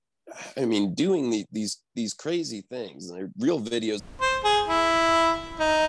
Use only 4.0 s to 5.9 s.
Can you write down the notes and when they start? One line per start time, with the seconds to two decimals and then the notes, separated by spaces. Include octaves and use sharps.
4.21 C5
4.44 G#4
4.68 E4
5.60 D#4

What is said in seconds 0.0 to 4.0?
I mean, doing the, these these crazy things. And they're real videos.